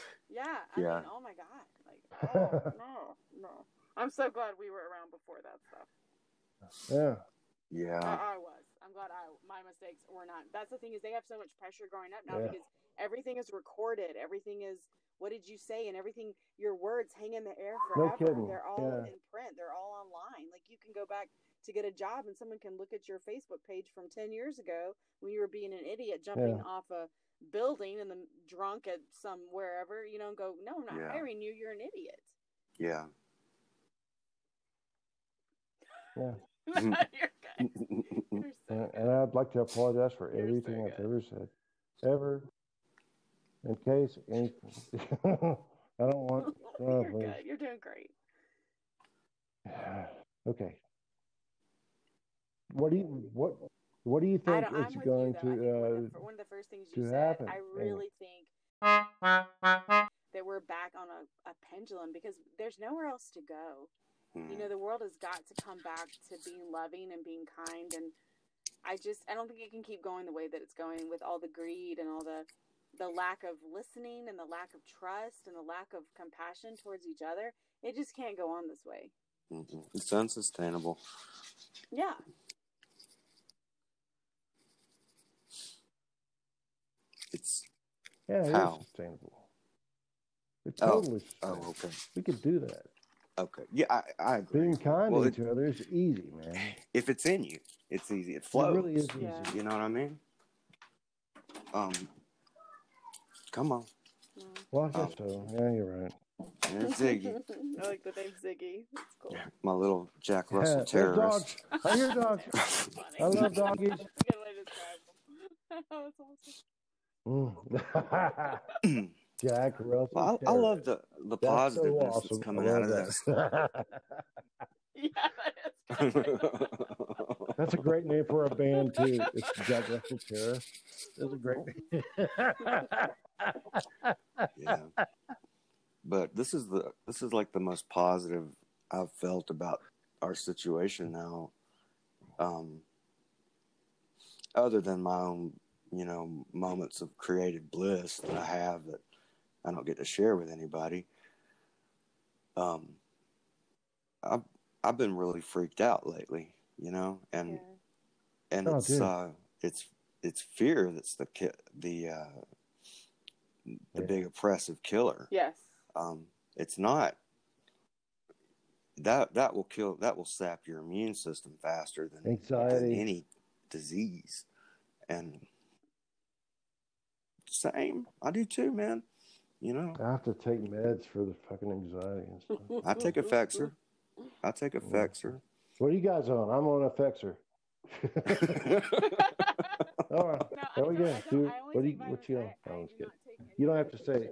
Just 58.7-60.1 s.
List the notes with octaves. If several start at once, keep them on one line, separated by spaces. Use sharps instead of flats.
G#3
F#3
F#3
G#3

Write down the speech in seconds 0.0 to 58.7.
Yeah, I Yeah. mean, oh my god! Like, oh no, no. I'm so glad we were around before that stuff. Yeah, Yeah. I, I was. I'm glad I my mistakes were not. That's the thing is they have so much pressure growing up now Yeah. because everything is recorded. Everything is what did you say and everything. Your words hang in the air No forever. kidding. They're all Yeah. in print. They're all online. Like you can go back to get a job and someone can look at your Facebook page from ten years ago when you were being an idiot jumping Yeah. off a building and then drunk at some wherever you know and go no I'm not hiring you. You're an idiot. Yeah. yeah. You're good. You're so And, good. and I'd like to apologize for You're so everything I've ever said, ever. In case anything, I don't want. oh, You're please. good. You're doing great. Okay. What do you what What do you think don't, is going you though. I one, to? of Uh, the, one of the first things you said, happen, I and- really think